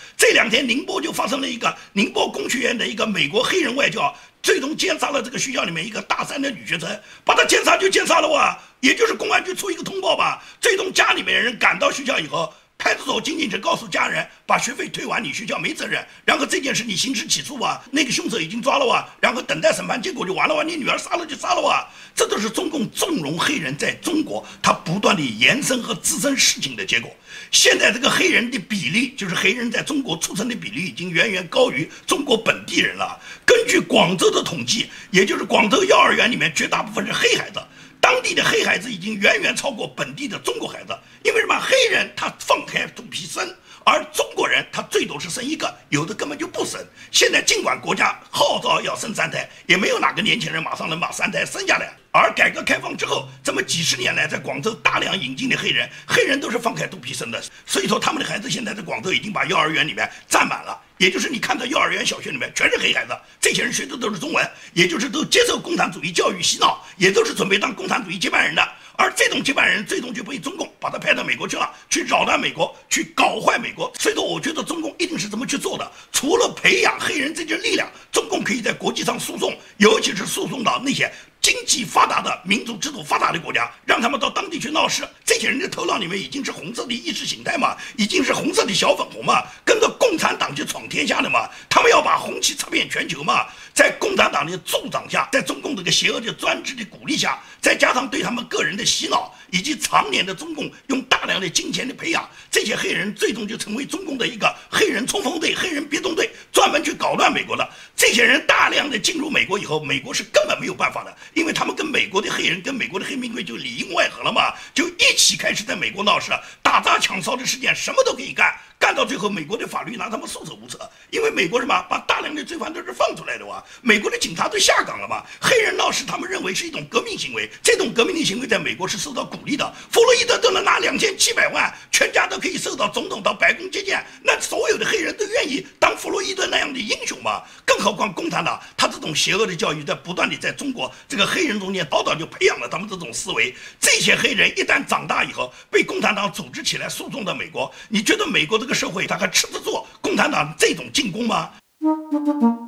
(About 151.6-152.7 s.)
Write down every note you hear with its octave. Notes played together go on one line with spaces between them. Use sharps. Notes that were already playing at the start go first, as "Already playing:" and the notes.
D#4
D4
D4
A#3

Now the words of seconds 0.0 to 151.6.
这两天宁波就发生了一个宁波工学院的一个美国黑人外教，最终奸杀了这个学校里面一个大三的女学生，把他奸杀就奸杀了哇！也就是公安局出一个通报吧，最终家里面的人赶到学校以后。派出所仅仅是告诉家人把学费退完，你学校没责任。然后这件事你刑事起诉吧，那个凶手已经抓了啊，然后等待审判结果就完了哇，你女儿杀了就杀了哇，这都是中共纵容黑人在中国他不断的延伸和滋生事情的结果。现在这个黑人的比例，就是黑人在中国出生的比例，已经远远高于中国本地人了。根据广州的统计，也就是广州幼儿园里面绝大部分是黑孩子。当地的黑孩子已经远远超过本地的中国孩子，因为什么？黑人他放开肚皮生，而中国人他最多是生一个，有的根本就不生。现在尽管国家号召要生三胎，也没有哪个年轻人马上能把三胎生下来。而改革开放之后，这么几十年来，在广州大量引进的黑人，黑人都是放开肚皮生的，所以说他们的孩子现在在广州已经把幼儿园里面占满了。也就是你看到幼儿园、小学里面全是黑孩子，这些人学的都是中文，也就是都接受共产主义教育洗脑，也都是准备当共产主义接班人的。而这种接班人最终就被中共把他派到美国去了，去扰乱美国，去搞坏美国。所以说，我觉得中共一定是这么去做的。除了培养黑人这些力量，中共可以在国际上诉讼，尤其是诉讼到那些。经济发达的民主制度发达的国家，让他们到当地去闹事。这些人的头脑里面已经是红色的意识形态嘛，已经是红色的小粉红嘛，跟着共产党去闯天下的嘛。他们要把红旗插遍全球嘛。在共产党的助长下，在中共这个邪恶的专制的鼓励下，再加上对他们个人的洗脑，以及常年的中共用大量的金钱的培养，这些黑人最终就成为中共的一个黑人冲锋队、黑人别动队，专门去搞乱美国的。这些人大量的进入美国以后，美国是根本没有办法的。因为他们跟美国的黑人、跟美国的黑名贵就里应外合了嘛，就一起开始在美国闹事，打砸抢烧的事件，什么都可以干。干到最后，美国的法律拿他们束手无策，因为美国什么把大量的罪犯都是放出来的哇，美国的警察都下岗了嘛。黑人闹事，他们认为是一种革命行为，这种革命的行为在美国是受到鼓励的。弗洛伊德都能拿两千七百万，全家都可以受到总统到白宫接见，那所有的黑人都愿意当弗洛伊德那样的英雄嘛？更何况共产党他这种邪恶的教育在不断的在中国这个黑人中间早早就培养了他们这种思维。这些黑人一旦长大以后被共产党组织起来诉讼到美国，你觉得美国的？这个社会他还吃得住共产党这种进攻吗？